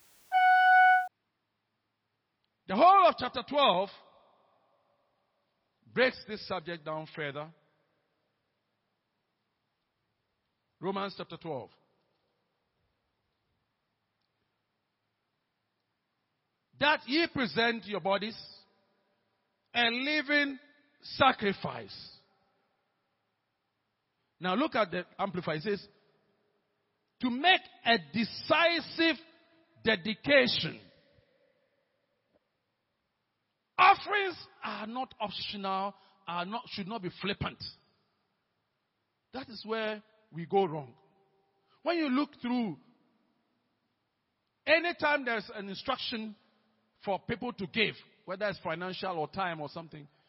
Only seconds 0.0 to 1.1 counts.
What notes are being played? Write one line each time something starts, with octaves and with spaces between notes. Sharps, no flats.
F#5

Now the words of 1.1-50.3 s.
The whole of chapter 12 breaks this subject down further. Romans chapter 12. That ye present your bodies a living sacrifice. Now look at the Amplified. It says, to make a decisive dedication. Offerings are not optional, are not, should not be flippant. That is where we go wrong. When you look through, anytime there's an instruction for people to give, whether it's financial or time or something,